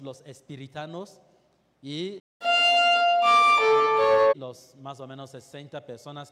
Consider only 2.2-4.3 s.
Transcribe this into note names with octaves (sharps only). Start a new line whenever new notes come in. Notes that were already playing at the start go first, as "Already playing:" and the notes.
F5
D6
A4
C#5